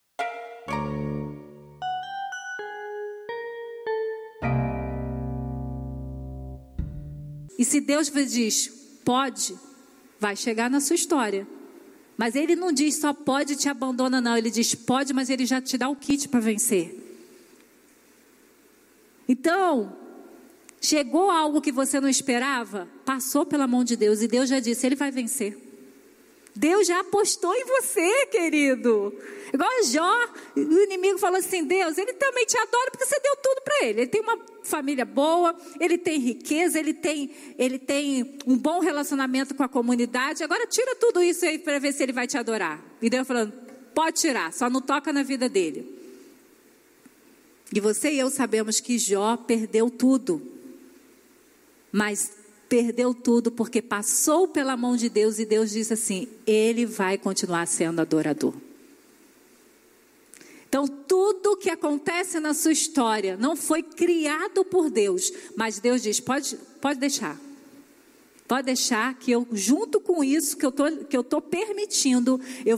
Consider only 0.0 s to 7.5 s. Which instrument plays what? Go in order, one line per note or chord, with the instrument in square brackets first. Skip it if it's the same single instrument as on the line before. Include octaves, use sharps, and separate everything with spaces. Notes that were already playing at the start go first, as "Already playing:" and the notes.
[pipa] A#4 E5 F5
[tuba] D2 [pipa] C#5 D5 A#5
[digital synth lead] F#5
G5
F#6
G#4
A#4
A4
[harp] C2 A#3 D#5 B6 D7
[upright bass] D3